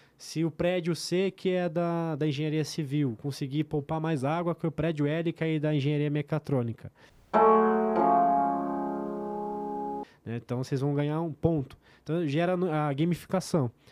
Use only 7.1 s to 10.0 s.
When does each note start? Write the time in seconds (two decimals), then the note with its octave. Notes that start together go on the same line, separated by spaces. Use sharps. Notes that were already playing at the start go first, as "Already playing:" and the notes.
7.33 F#3 G#3 A3
7.96 F3 C#4